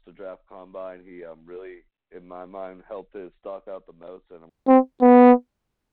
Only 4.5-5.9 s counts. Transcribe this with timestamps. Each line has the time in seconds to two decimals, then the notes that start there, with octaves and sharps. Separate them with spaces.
4.68 C4
5.02 B3